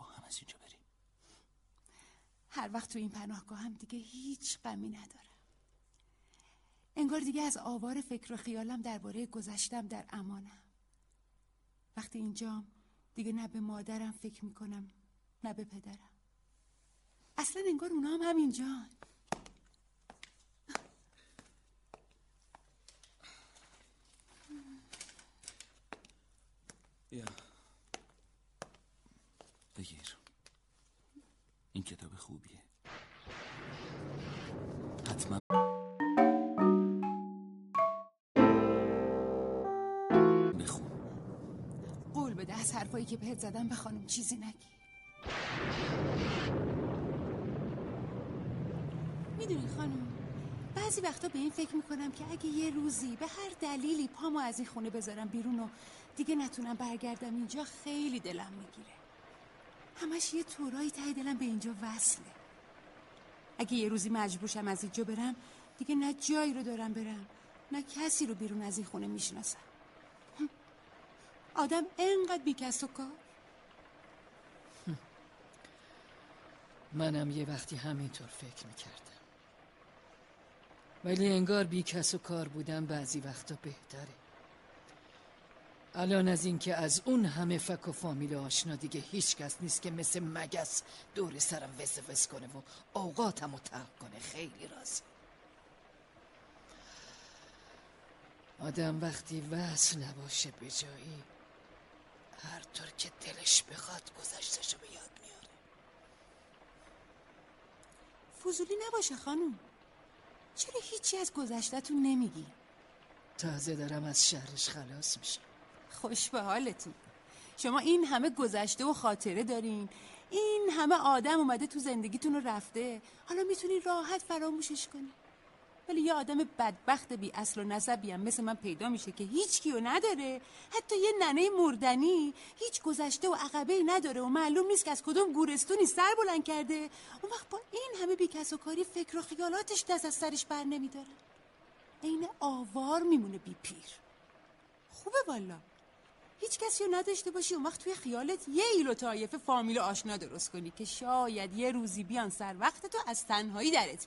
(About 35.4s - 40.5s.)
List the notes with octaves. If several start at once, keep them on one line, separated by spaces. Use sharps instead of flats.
F#3 B4 A5
D4
A#3 D#4 G4 C#5 F5 F#5
G3 D4 F#4
G#5
E5 C#6
C2 A2 A3 C4
G4
E3 A3 F4 F#4